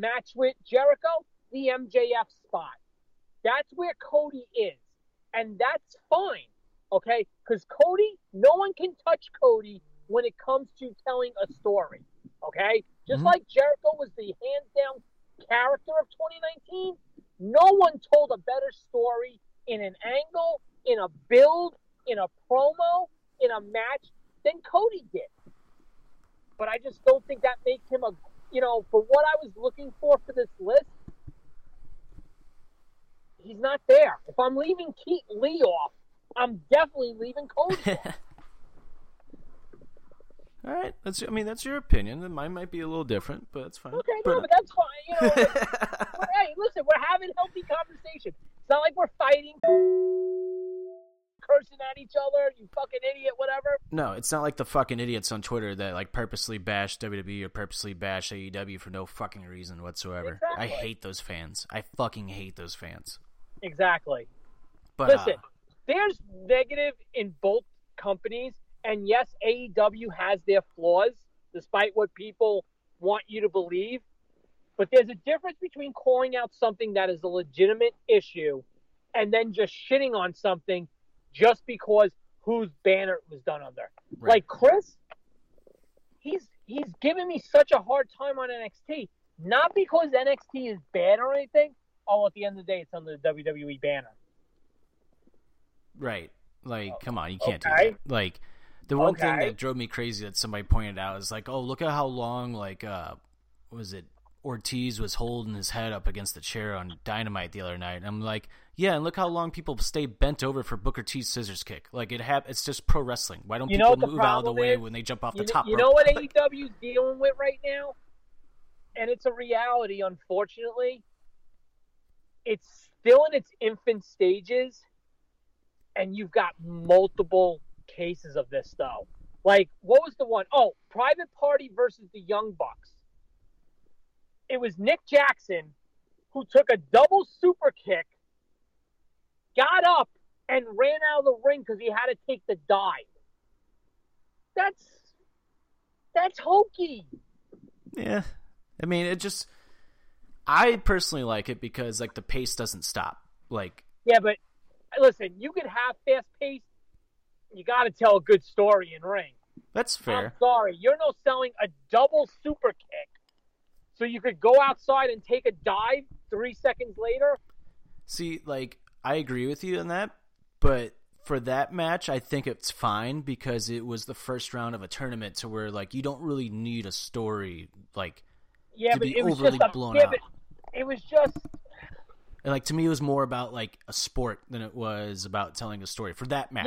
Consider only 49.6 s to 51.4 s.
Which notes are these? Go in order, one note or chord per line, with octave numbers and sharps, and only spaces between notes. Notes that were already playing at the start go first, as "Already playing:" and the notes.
F#4 E5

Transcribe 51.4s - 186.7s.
cursing at each other. You fucking idiot, whatever. No, it's not like the fucking idiots on Twitter that like purposely bash WWE or purposely bash AEW for no fucking reason whatsoever. Exactly. I hate those fans. I fucking hate those fans. Exactly. But Listen, uh, there's negative in both companies, and yes, AEW has their flaws, despite what people want you to believe. But there's a difference between calling out something that is a legitimate issue and then just shitting on something just because whose banner it was done under. Right. Like Chris, he's he's giving me such a hard time on NXT, not because NXT is bad or anything. Oh, at the end of the day, it's under the WWE banner. right, like come on, you can't Okay. do that. Like the one thing that drove me crazy that somebody pointed out is like, oh, look at how long like uh, was it Ortiz was holding his head up against the chair on Dynamite the other night. And I'm like, yeah, and look how long people stay bent over for Booker T's scissors kick. Like it hap- it's just pro wrestling. Why don't You people move out of the way is? when they jump off You, the kn- top you rope? know what AEW's dealing with right now? And it's a reality, unfortunately. It's still in its infant stages, and you've got multiple cases of this, though. Like, what was the one? Oh, Private Party versus the Young Bucks. It was Nick Jackson who took a double super kick, got up, and ran out of the ring because he had to take the dive. That's that's hokey. Yeah. I mean, it just I personally like it because like the pace doesn't stop. Like Yeah, but listen, you can have fast pace. You got to tell a good story in ring. that's fair. I'm sorry, you're no selling a double super kick, so you could go outside and take a dive three seconds later. See, like I agree with you on that, but for that match, I think it's fine because it was the first round of a tournament to where like you don't really need a story like Yeah, To but be it was overly just a, blown yeah, out. it was just and like to me it was more about like a sport than it was about telling a story for that match.